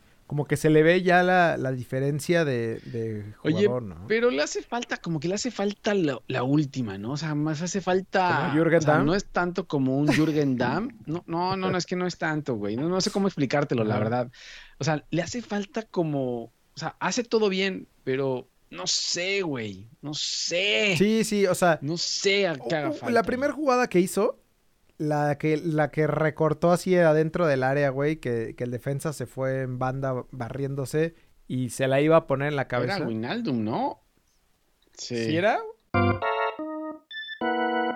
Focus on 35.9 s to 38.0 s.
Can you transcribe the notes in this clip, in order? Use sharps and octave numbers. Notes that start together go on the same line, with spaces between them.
G2 B3 F4 C5 F5 D6
A4 C#5 E5 F5 A#5
D#4
A6
A#3 E4 B4 F#5